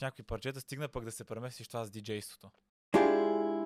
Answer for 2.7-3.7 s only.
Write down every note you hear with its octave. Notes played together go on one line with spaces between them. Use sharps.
G#3 D4 E4 F4 G4 G#4